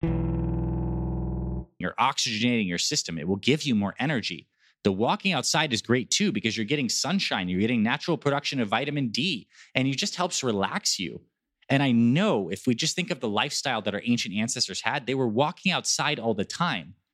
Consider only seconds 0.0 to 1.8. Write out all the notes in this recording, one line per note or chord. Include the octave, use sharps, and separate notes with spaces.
B1 E3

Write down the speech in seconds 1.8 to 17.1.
You're oxygenating your system. It will give you more energy. The walking outside is great too because you're getting sunshine, you're getting natural production of vitamin D, and it just helps relax you. And I know if we just think of the lifestyle that our ancient ancestors had, they were walking outside all the time.